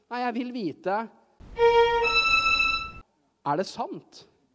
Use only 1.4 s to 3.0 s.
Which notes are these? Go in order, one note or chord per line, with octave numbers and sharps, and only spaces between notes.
A#4
E6